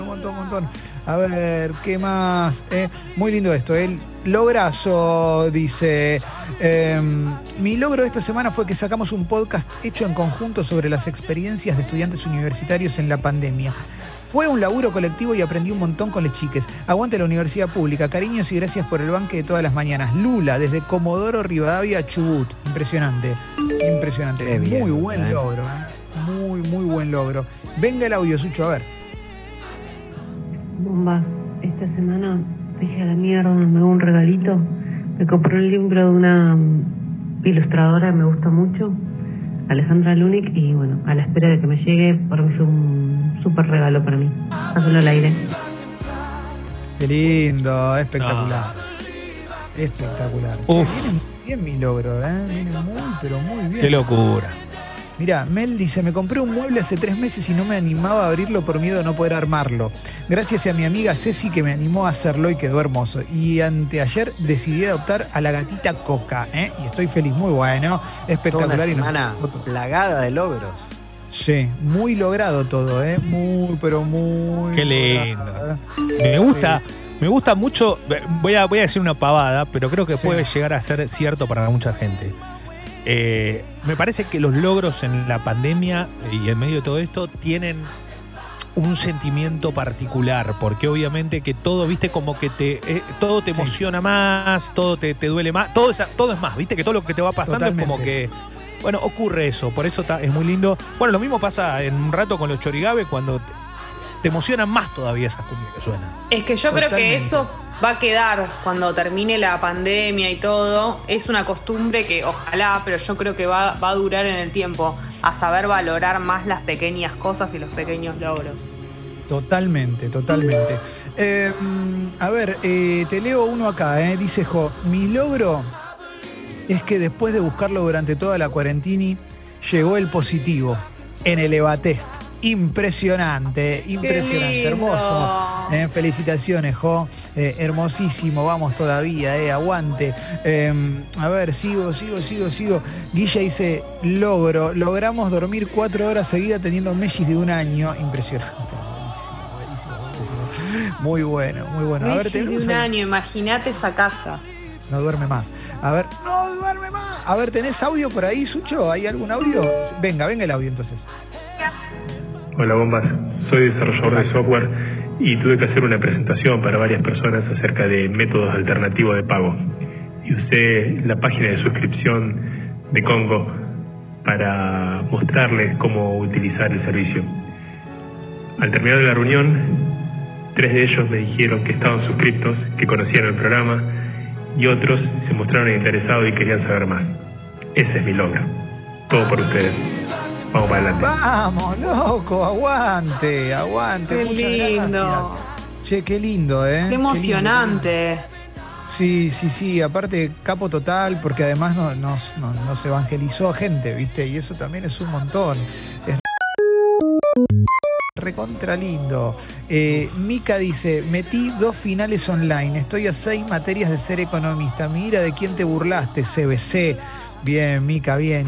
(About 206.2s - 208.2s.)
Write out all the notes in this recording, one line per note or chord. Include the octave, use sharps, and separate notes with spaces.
G#5
F#5
G#4
D#4
D5
B3
G#2
C6
D5
C#6